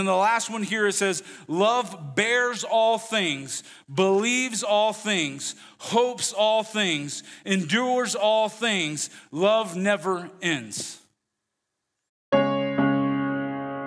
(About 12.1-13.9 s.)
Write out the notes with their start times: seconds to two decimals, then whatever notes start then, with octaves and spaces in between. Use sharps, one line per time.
12.32 C#3 G#3 C#5
12.78 C#3 G#3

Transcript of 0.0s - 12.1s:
then the last one here it says, Love bears all things, believes all things, hopes all things, endures all things. Love never ends.